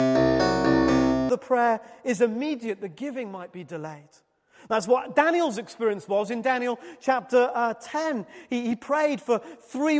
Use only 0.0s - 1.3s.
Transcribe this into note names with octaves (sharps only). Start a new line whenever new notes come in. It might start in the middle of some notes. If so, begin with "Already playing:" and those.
Already playing: C3
C2
F#3
C2
C3